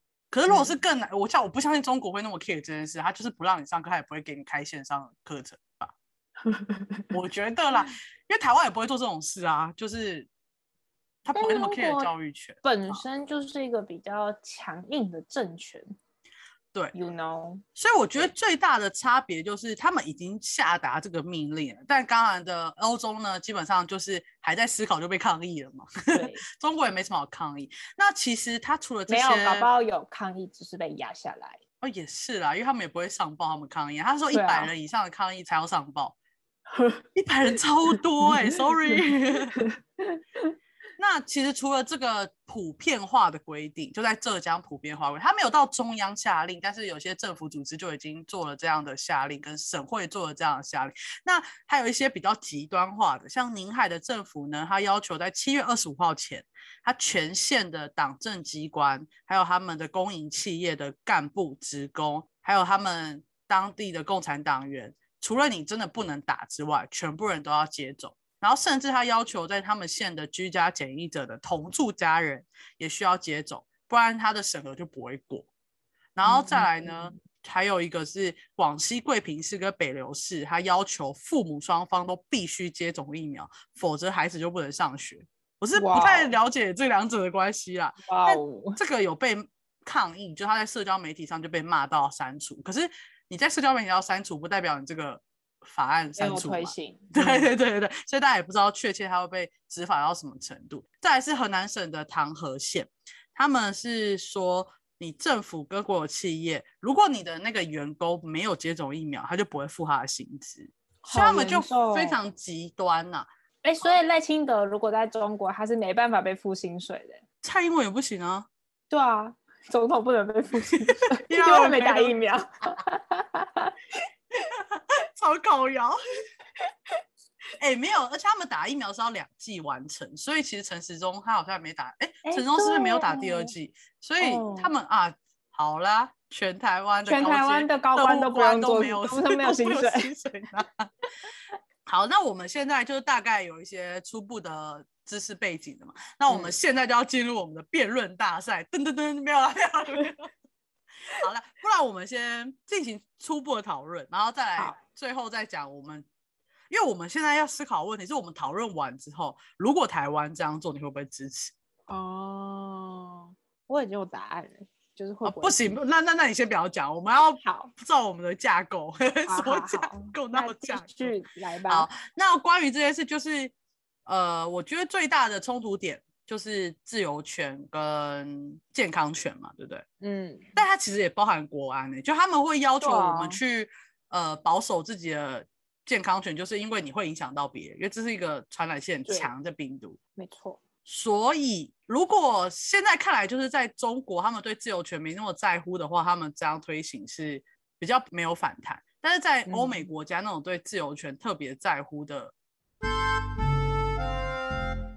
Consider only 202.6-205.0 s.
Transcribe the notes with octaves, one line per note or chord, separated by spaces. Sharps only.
G1 A4 C6 G6
G1 C#3 A4
C4 F5
F1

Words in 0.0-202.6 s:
可是如果是更难，我像我不相信中国会那么 care 这件事，他就是不让你上课，他也不会给你开线上课程吧？我觉得啦，因为台湾也不会做这种事啊，就是 他不会那么 care 教育权，本身就是一个比较强硬的政权，对，you know，所以我觉得最大的差别就是他们已经下达这个命令了，但刚才的欧洲呢，基本上就是还在思考就被抗议了嘛，对， 中国也没什么好抗议。那其实他除了这些，没有，宝宝有抗议，只是被压下来。哦，也是啦，因为他们也不会上报他们抗议，他说一百人以上的抗议才要上报。一百人超多哎， sorry。那其实除了这个普遍化的规定，就在浙江普遍化规，它没有到中央下令，但是有些政府组织就已经做了这样的下令，跟省会做了这样的下令。那还有一些比较极端化的，像宁海的政府呢，他要求在七月二十五号前，他全县的党政机关，还有他们的公营企业的干部职工，还有他们当地的共产党员。除了你真的不能打之外，全部人都要接种。然后甚至他要求在他们县的居家检疫者的同住家人也需要接种，不然他的审核就不会过。然后再来呢，还有一个是广西桂平市跟北流市，他要求父母双方都必须接种疫苗，否则孩子就不能上学。我是不太了解这两者的关系啦。哇哦，这个有被抗议，就他在社交媒体上就被骂到删除。可是。你在社交媒体要删除，不代表你这个法案删除嘛？对对对对对，所以大家也不知道确切它会被执法到什么程度。再来是河南省的唐河县，他们是说，你政府跟国有企业，如果你的那个员工没有接种疫苗，他就不会付他的薪资，所以他们就非常极端呐。哎，所以赖清德如果在中国，他是没办法被付薪水的。蔡英文也不行啊。对啊。总统不能被付薪水，因为没打疫苗。烧烤窑。哎、没有，而且他们打疫苗是要两剂完成，所以其实陈时中他好像没打，哎、哎陈时中是不是没有打第二对剂？所以哦他们啊，好啦，全台湾的全台湾的高官都不用做都没有都没有薪水。好，那我们现在就是大概有一些初步的知识背景的嘛，那我们嗯现在就要进入我们的辩论大赛，噔噔噔，没有了，没有了，没有了。好了，不然我们先进行初步的讨论，然后再来最后再讲我们，因为我们现在要思考的问题是我们讨论完之后，如果台湾这样做，你会不会支持？哦，我已经有答案了，就是会啊，不会不行，那那那你先不要讲，我们要好，照我们的架构， 好什么架构？那那架构继续来好。，那关于这件事，就是呃，我觉得最大的冲突点就是自由权跟健康权嘛，对不对？嗯，但它其实也包含国安呢、就他们会要求我们去、呃保守自己的健康权，就是因为你会影响到别人，因为这是一个传染性很强的病毒。没错。所以，如果现在看来，就是在中国，他们对自由权没那么在乎的话，他们这样推行是比较没有反弹。但是在欧美嗯国家，那种对自由权特别在乎的